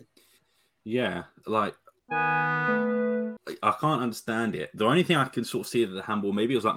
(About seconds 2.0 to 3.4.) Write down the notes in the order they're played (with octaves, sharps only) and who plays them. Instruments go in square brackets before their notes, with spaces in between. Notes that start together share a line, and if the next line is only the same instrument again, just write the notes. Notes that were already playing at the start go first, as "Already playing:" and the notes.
[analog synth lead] D#3 [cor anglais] B3 [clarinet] G#5
[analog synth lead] A3 [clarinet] B4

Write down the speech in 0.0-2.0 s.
Yeah, like